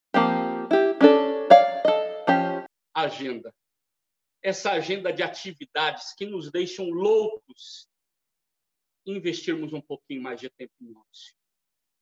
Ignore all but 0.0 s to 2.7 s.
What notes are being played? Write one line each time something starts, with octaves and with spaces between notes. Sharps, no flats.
F3 A#3 C4 G4
E4 G4
C#4 D4 A4
C#5 D5 F5
A4 D#5
F3 C#4 G4